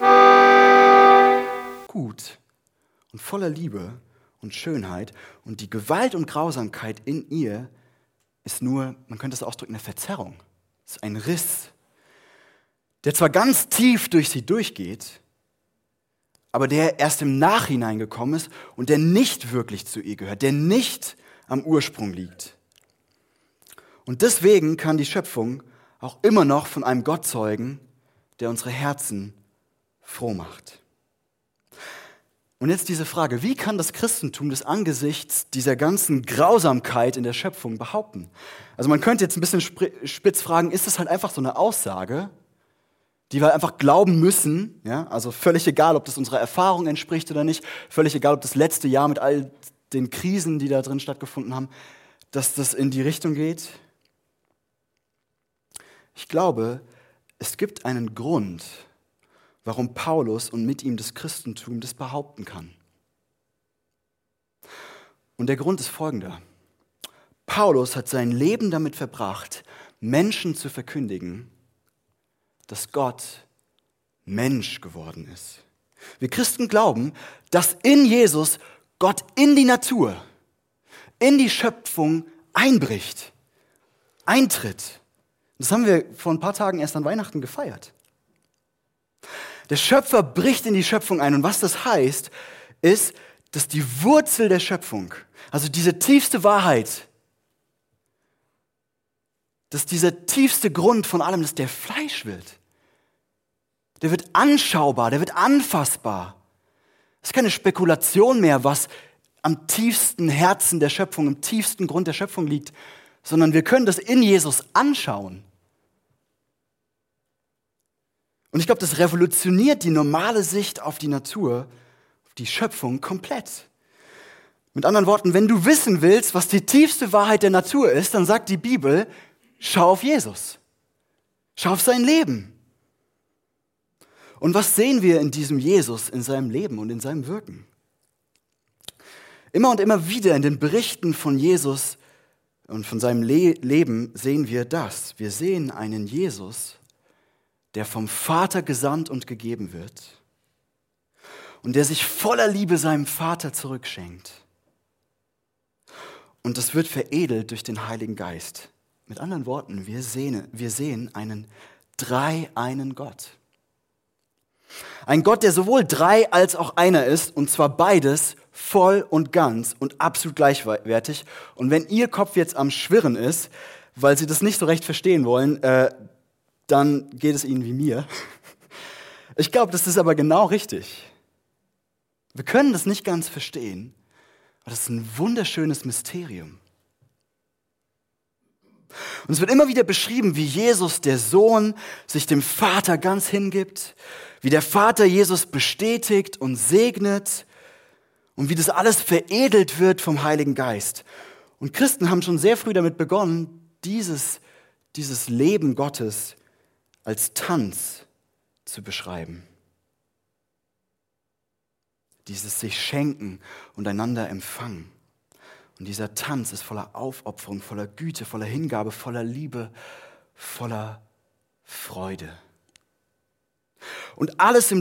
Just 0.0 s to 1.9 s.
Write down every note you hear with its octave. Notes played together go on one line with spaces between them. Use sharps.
B3 G4